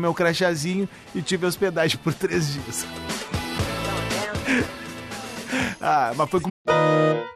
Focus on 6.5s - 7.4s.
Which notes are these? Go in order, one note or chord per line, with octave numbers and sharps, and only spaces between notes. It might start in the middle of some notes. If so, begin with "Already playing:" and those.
A#2 D#3 A#4 B4 D#5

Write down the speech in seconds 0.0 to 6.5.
meu crachazinho e tive hospedagem por três dias. Ah, mas foi com